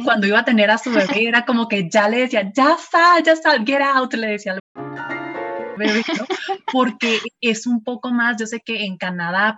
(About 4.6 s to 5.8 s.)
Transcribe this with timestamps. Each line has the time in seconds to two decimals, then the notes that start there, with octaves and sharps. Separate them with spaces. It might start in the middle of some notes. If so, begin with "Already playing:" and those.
4.75 C#3 D4 F4 G#4
4.96 A#5 F6 F#6 A6
5.09 D4 E4 F4 F6 A#6 C7
5.34 F4 A4 A#4 C5 C#5
5.58 A#3 B4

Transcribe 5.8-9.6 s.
bebé, ¿no? Porque es un poco más, yo sé que en Canadá,